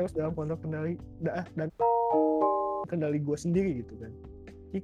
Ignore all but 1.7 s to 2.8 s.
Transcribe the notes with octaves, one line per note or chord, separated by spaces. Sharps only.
A#4 F5 A#5
D#4 A#4 D#5 G#5
G4 D5 G#5 C6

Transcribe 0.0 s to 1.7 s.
harus dalam kontrol kendali da- dan